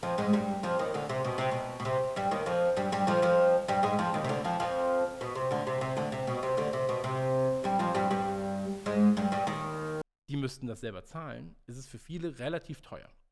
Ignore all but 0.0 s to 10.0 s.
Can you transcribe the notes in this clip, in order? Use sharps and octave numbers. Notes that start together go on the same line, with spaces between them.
F2 F3
G#2 G#3
G2 G3
F2 F3
D#2 D#3
D2 D3
C3
B2
C3
B2
B2
C3
G2 G3
D#2 D#3
F2 F3
G2 G3
G2 G3
F2 F3
F2 F3
G2 G3
G#2 G#3
F2 F3
D#2 D#3
C3
D2 D3
F2 F3
F2 F3
B2
C3
D2 D3
C3
C3
D2 D3
C3
B2
C3
D2 D3
C3
B2
C3
G2 G3
F2 F3
G2 G3
G2 G3
G#2 G#3
G2 G3
G2 G3
D#2 D#3